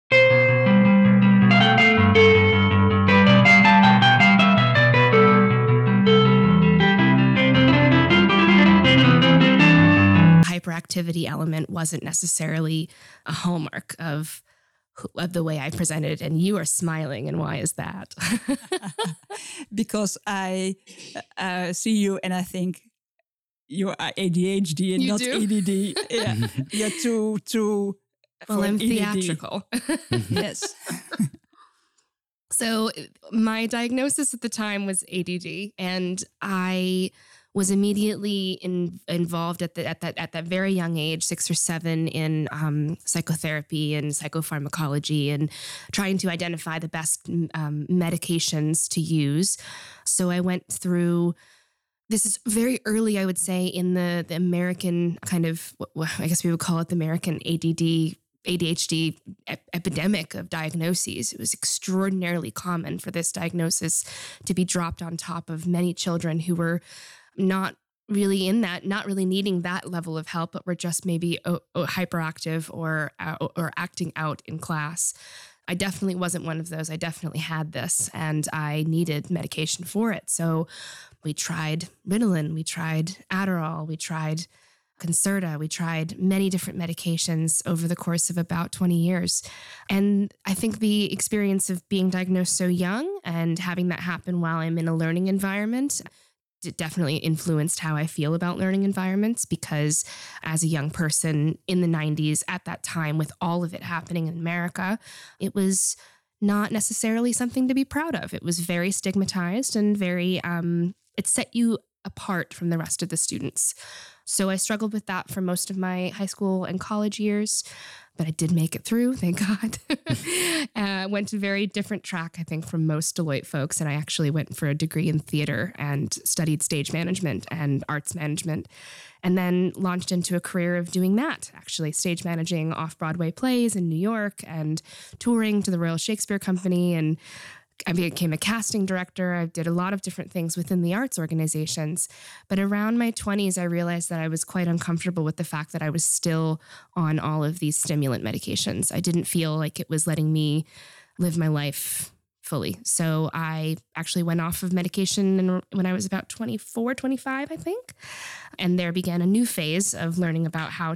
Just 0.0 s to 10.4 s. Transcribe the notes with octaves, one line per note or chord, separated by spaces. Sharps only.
B2 C5
B2
B2
G3
G3
B2
G3
B2
F5
A3 G5
A3 F5
G2
G2 A4
G2
G2
G2
G2
G3 B4
B2 D5
G3 F5
G3 A5
B2 G5
B2 G5
G3 F5
G3 E5
B2 E5
B2 D5
B2 B4
G3 A4
B2
B2
B2
G3
C3 A4
G3
E2
G3
G3 G4
C3 E4
G3
C3 C4
F2 C4
E4
C3 D4
F2 E4
G3 F4
G3 G4
E4
G3 F4
D4
F2 E4
C3 C4
C4
E3 B3
E3 C4
G3 C4
E3 D4
G2
G2
E3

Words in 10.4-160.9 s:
hyperactivity element wasn't necessarily a hallmark of of the way I presented and you are smiling and why is that? because I uh, see you and I think you are ADHD and You not do? ADD. Yeah, you're too too. well, I'm ADD. theatrical. Yes, So, my diagnosis at the time was ADD, and I was immediately in, involved at, the, at that at that very young age, six or seven, in um, psychotherapy and psychopharmacology, and trying to identify the best um, medications to use. So I went through. This is very early, I would say, in the the American kind of, I guess we would call it the American ADD ADHD ep- epidemic of diagnoses. It was extraordinarily common for this diagnosis to be dropped on top of many children who were not really in that, not really needing that level of help, but were just maybe o- o- hyperactive or uh, or acting out in class. I definitely wasn't one of those. I definitely had this and I needed medication for it. So we tried Ritalin, we tried Adderall, we tried Concerta. We tried many different medications over the course of about 20 years. And I think the experience of being diagnosed so young and having that happen while I'm in a learning environment it definitely influenced how I feel about learning environments because as a young person in the 90s at that time with all of it happening in America, it was not necessarily something to be proud of. It was very stigmatized and very um, it set you apart from the rest of the students. So I struggled with that for most of my high school and college years, but I did make it through, thank God. uh, went a very different track, I think, from most Deloitte folks. And I actually went for a degree in theater and studied stage management and arts management, and then launched into a career of doing that, actually, stage managing off Broadway plays in New York and touring to the Royal Shakespeare Company and I became a casting director. I did a lot of different things within the arts organizations. But around my 20s, I realized that I was quite uncomfortable with the fact that I was still on all of these stimulant medications. I didn't feel like it was letting me live my life fully. So I actually went off of medication when I was about 24, 25, I think. And there began a new phase of learning about how